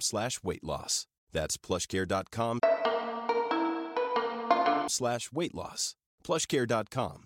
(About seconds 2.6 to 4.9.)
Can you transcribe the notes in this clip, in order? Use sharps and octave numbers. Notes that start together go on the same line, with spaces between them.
E5
A#3
A#4
E4
B4
A#3
F4
D3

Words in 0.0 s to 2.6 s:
slash weight loss. That's plushcare.com